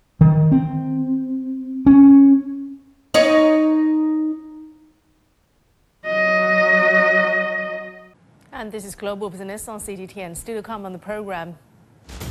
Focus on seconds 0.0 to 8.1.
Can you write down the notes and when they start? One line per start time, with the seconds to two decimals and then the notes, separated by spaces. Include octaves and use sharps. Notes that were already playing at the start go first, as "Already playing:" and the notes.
0.21 D#3
0.52 C4
1.86 C#4
3.14 D#4 C#5
6.06 F#3 D#5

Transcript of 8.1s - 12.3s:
And this is Global Business on CGTN. Still to come on the program.